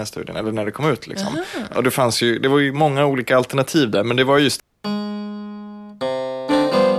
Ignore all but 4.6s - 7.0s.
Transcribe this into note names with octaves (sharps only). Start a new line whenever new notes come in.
G#3
C3
D3 C4 D4 D#4
F3 G3 B3 C5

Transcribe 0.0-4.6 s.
studien, eller när det kom ut. Liksom. Och det, fanns ju, det var ju många olika alternativ där, men det var just